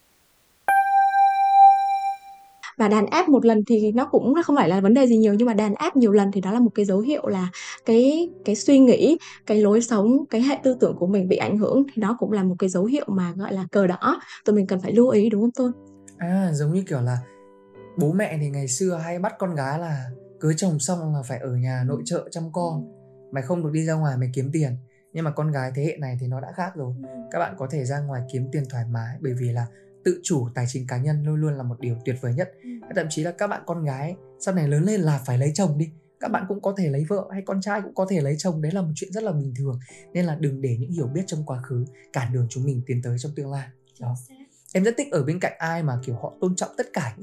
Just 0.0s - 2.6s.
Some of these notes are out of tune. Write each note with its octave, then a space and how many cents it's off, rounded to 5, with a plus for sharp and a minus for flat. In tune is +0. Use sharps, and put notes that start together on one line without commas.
G5 +10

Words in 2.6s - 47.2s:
Và đàn áp một lần thì nó cũng không phải là vấn đề gì nhiều nhưng mà đàn áp nhiều lần thì đó là một cái dấu hiệu là cái cái suy nghĩ cái lối sống cái hệ tư tưởng của mình bị ảnh hưởng. Thì đó cũng là một cái dấu hiệu mà gọi là cờ đỏ. Tụi mình cần phải lưu ý đúng không tôi à giống như kiểu là bố mẹ thì ngày xưa hay bắt con gái là cưới chồng xong là phải ở nhà nội trợ chăm con. Mày không được đi ra ngoài mày kiếm tiền. Nhưng mà con gái thế hệ này thì nó đã khác rồi. Các bạn có thể ra ngoài kiếm tiền thoải mái bởi vì là tự chủ tài chính cá nhân luôn luôn là một điều tuyệt vời nhất. Thậm chí là các bạn con gái sau này lớn lên là phải lấy chồng đi. Các bạn cũng có thể lấy vợ hay con trai cũng có thể lấy chồng đấy là một chuyện rất là bình thường. Nên là đừng để những hiểu biết trong quá khứ cản đường chúng mình tiến tới trong tương lai. Đó em rất thích ở bên cạnh ai mà kiểu họ tôn trọng tất cả những